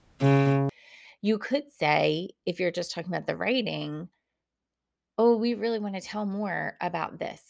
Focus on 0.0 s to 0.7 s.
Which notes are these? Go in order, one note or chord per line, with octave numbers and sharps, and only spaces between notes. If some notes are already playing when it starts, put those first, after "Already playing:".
C#3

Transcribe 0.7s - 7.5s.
You could say, if you're just talking about the writing, oh, we really want to tell more about this.